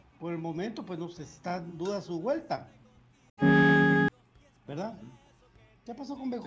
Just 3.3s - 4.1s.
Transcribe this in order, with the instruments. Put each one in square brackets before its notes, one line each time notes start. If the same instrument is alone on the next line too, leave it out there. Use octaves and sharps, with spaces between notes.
[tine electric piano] D#3 F#3 A#3 C#4 [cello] G#4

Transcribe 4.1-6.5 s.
¿verdad? ¿Qué pasó con BJ?